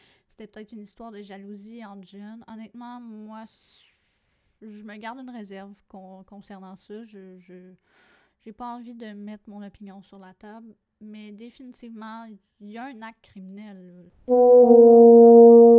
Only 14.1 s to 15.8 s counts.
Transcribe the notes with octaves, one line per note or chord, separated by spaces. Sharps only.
B3
A#3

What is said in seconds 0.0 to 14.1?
c'était peut-être une histoire de jalousie entre jeunes. Honnêtement, moi, je me garde une réserve concernant ça. Je, je j'ai pas envie de mettre mon opinion sur la table, mais définitivement, il y a un acte criminel.